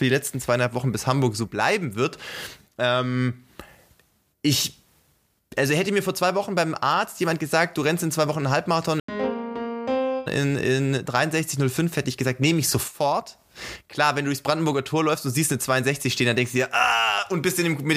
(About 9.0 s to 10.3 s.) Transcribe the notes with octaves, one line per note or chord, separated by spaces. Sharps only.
G#3
C4
A#3
A#3
C4